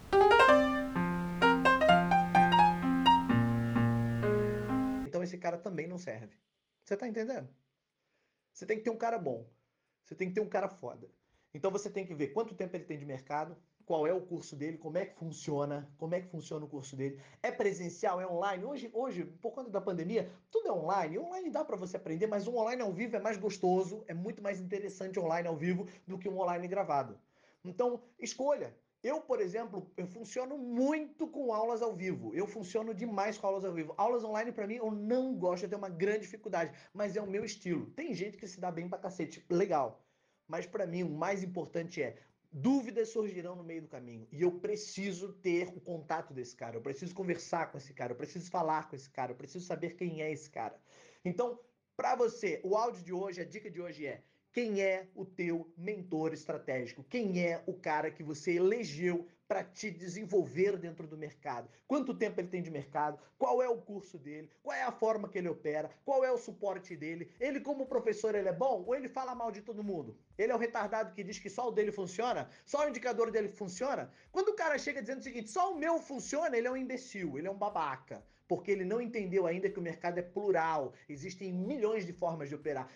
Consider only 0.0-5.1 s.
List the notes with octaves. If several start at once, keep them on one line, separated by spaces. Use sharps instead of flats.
G4
G#4
A#4
C5
C4 D5
F3
C4 A#4
C5
D#5
F3 F5
G5
F3 G5
A#5
G#5
C4
A#5
A#2
A#2
G#3
C4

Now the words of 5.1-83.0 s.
Então esse cara também não serve. Você tá entendendo? Você tem que ter um cara bom. Você tem que ter um cara foda. Então você tem que ver quanto tempo ele tem de mercado, qual é o curso dele, como é que funciona, como é que funciona o curso dele. É presencial, é online. Hoje, hoje por conta da pandemia, tudo é online. Online dá para você aprender, mas um online ao vivo é mais gostoso, é muito mais interessante online ao vivo do que um online gravado. Então, escolha. Eu, por exemplo, eu funciono muito com aulas ao vivo. Eu funciono demais com aulas ao vivo. Aulas online, para mim, eu não gosto, eu tenho uma grande dificuldade, mas é o meu estilo. Tem gente que se dá bem pra cacete, legal. Mas para mim, o mais importante é dúvidas surgirão no meio do caminho e eu preciso ter o contato desse cara, eu preciso conversar com esse cara, eu preciso falar com esse cara, eu preciso saber quem é esse cara. Então, para você, o áudio de hoje, a dica de hoje é quem é o teu mentor estratégico? Quem é o cara que você elegeu para te desenvolver dentro do mercado. Quanto tempo ele tem de mercado? Qual é o curso dele? Qual é a forma que ele opera? Qual é o suporte dele? Ele como professor ele é bom ou ele fala mal de todo mundo? Ele é o retardado que diz que só o dele funciona? Só o indicador dele funciona? Quando o cara chega dizendo o seguinte, só o meu funciona, ele é um imbecil, ele é um babaca, porque ele não entendeu ainda que o mercado é plural, existem milhões de formas de operar.